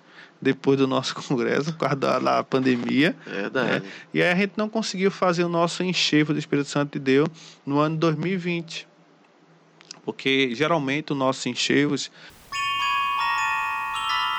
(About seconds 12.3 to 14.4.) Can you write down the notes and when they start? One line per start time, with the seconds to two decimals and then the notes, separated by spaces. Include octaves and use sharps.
12.52 C#6 A6 C#7 D#7 F7 G7
12.80 B5 C#6 D6 G#6 D#7
13.17 A5 A#5 D6 F6 A#6 E7
13.38 A6 D#7
13.94 D6 E6 F7 G7
14.09 B5 D6 D#6 F6 A6 B6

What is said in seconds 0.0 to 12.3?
depois do nosso congresso, por causa da, da pandemia. verdade. E aí a gente não conseguiu fazer o nosso enxergo do Espírito Santo de Deus no ano 2020. Porque geralmente o nosso enxergos